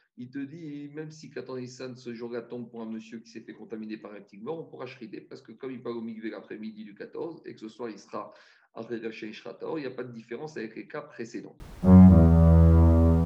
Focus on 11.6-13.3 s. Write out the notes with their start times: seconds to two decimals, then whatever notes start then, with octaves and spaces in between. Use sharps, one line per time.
11.84 F#2
12.15 E2